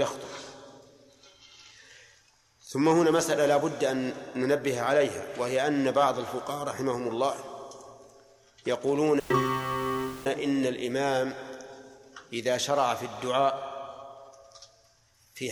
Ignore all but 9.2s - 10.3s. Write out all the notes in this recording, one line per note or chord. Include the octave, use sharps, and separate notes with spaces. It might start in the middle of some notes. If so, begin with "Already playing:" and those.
C3 C#6